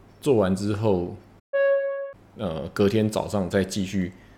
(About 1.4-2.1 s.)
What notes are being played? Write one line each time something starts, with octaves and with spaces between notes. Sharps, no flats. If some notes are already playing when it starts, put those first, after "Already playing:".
C#5